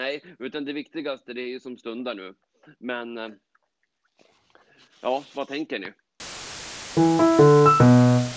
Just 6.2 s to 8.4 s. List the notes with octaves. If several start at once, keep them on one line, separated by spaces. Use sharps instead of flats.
E3
E4
D3
E6
B2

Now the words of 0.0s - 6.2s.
Nej, utan det viktigaste det är ju som stundar nu. Men eh, ja, vad tänker ni?